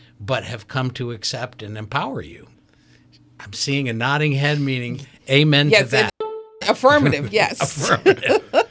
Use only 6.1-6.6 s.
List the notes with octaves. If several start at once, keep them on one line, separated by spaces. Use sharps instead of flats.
A4